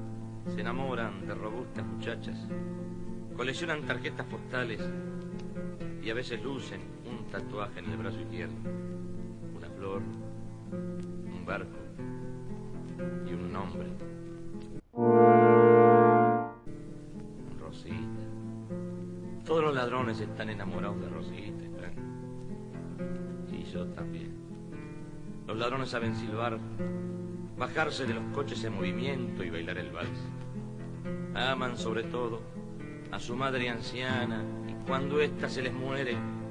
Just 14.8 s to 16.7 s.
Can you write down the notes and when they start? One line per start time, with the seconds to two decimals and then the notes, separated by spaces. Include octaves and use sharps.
14.97 A#2 A3 A#3 D4 F4